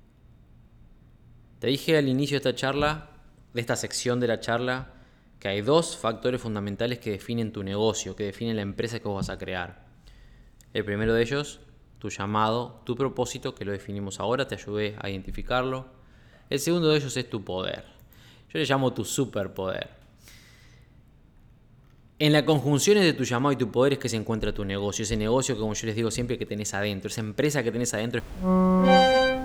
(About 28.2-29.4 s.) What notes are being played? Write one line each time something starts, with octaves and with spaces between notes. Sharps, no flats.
F#3
C4 G5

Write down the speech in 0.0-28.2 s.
Te dije al inicio de esta charla, de esta sección de la charla, que hay dos factores fundamentales que definen tu negocio, que definen la empresa que vos vas a crear. El primero de ellos, tu llamado, tu propósito, que lo definimos ahora, te ayudé a identificarlo. El segundo de ellos es tu poder. Yo le llamo tu superpoder. En la conjunción de tu llamado y tu poder es que se encuentra tu negocio, ese negocio como yo les digo siempre que tenés adentro, esa empresa que tenés adentro